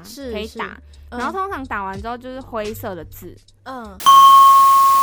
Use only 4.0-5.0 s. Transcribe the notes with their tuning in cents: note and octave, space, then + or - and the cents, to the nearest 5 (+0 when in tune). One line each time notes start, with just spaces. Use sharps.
C#6 -30